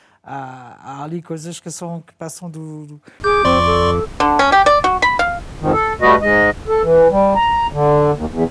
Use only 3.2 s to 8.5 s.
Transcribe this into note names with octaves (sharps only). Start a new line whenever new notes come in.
G#4 D6 G6
F2 C4 D5 C6 C#6
A4
D3
C#4
G4
D5
F#4
B5
F5
F2 G#2 D#3
A4
G3 A3 F#4 B4 D#5
G#2 G#3 D#5
A4
E3
G3
A#5
D3
D#2
E2